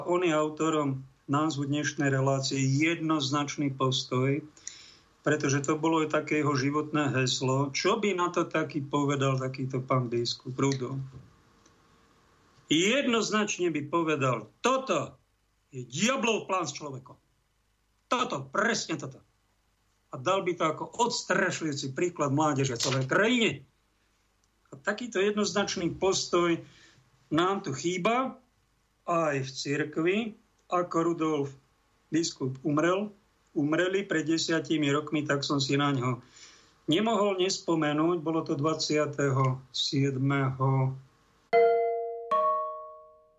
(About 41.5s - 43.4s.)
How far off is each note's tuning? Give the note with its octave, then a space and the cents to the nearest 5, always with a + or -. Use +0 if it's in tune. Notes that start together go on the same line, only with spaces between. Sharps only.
A#4 +0 F5 -35
D#5 +0 C#6 +0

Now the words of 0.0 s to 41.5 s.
on je autorom názvu dnešnej relácie jednoznačný postoj, pretože to bolo také jeho životné heslo. Čo by na to taký povedal takýto pán biskup Rudo? Jednoznačne by povedal, toto je diablov plán s človekom. Toto, presne toto. A dal by to ako odstrašujúci príklad mládeže celej krajine. A takýto jednoznačný postoj nám tu chýba aj v cirkvi, ako Rudolf biskup umrel, umreli pred desiatimi rokmi, tak som si na ňo nemohol nespomenúť. Bolo to 27.